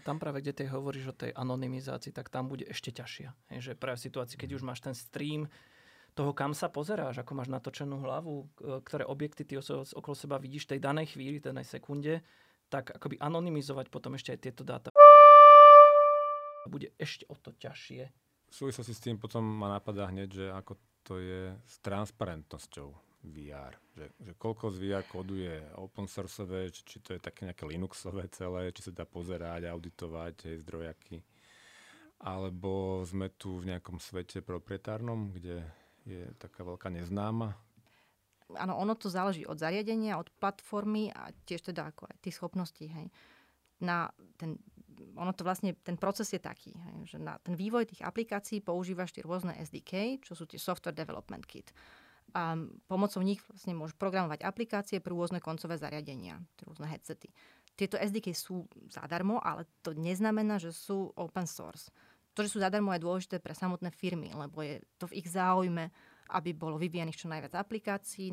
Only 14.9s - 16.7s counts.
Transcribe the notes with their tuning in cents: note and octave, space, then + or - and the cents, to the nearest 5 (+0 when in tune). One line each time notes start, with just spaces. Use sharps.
D5 +0